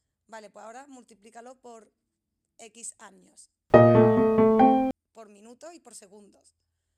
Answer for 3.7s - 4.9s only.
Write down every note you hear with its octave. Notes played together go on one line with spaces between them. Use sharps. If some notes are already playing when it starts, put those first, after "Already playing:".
A#2 D#5
A3
A3
A3
C4 G5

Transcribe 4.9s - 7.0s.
por minutos y por segundos.